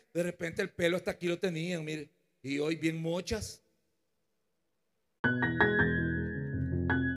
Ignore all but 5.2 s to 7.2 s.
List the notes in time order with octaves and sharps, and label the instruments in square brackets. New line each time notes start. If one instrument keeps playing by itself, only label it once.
[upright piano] B2 F#6 G#6
E2 G#6 A#6
G#3 G#6 A#6
E1 G6 A6
E2
G#3
C#3
F1
F2
F1 F#6 G#6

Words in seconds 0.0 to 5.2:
de repente el pelo hasta aquí lo tenían, mire, y hoy bien mochas.